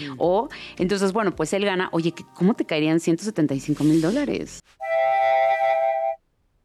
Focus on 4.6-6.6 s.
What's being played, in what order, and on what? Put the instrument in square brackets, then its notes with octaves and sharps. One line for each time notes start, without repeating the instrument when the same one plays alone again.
[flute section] E5 G5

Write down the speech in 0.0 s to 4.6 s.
O, entonces, bueno, pues él gana, oye, ¿qué- ¿cómo te caerían 175 mil dólares?